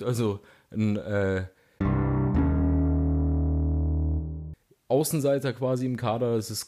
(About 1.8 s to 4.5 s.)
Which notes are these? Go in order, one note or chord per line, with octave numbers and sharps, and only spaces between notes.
C2 G2
D#2 C4 C#4